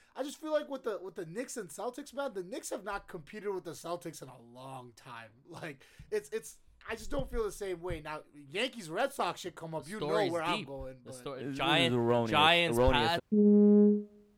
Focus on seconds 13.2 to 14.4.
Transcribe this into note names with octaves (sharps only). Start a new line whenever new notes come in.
G#3